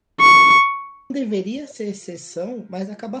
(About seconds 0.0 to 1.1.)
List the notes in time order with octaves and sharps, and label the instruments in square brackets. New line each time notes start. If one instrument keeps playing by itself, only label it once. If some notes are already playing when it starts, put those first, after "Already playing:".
[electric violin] C#6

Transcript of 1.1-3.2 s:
deveria ser exceção, mas acaba